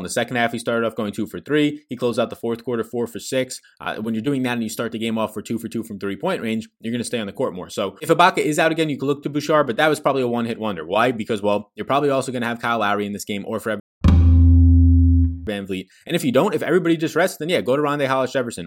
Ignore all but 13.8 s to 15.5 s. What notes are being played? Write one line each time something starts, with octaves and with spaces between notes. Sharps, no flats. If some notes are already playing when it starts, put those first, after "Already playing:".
E2 C4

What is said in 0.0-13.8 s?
In the second half, he started off going two for three. He closed out the fourth quarter four for six. Uh, when you're doing that and you start the game off for two for two from three point range, you're going to stay on the court more. So if Ibaka is out again, you can look to Boucher, but that was probably a one hit wonder. Why? Because, well, you're probably also going to have Kyle Lowry in this game or Fred